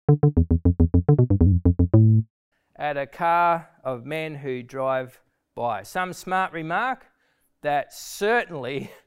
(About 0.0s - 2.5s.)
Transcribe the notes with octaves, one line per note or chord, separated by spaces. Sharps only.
D3
D3
E2
E2
F2
E2
F2
D3
B2
G2
E2
G2
F2
F2
F2
A2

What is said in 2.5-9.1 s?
at a car of men who drive by. Some smart remark that certainly